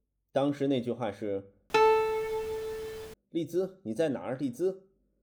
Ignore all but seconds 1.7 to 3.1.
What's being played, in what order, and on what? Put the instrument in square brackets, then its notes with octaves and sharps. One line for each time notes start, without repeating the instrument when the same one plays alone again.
[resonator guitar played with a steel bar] A4